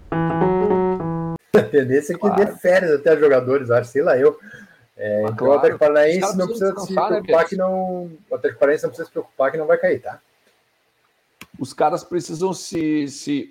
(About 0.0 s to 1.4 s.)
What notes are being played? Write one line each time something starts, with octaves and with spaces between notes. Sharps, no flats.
E3
E3
F#3
G#3
F#3
E3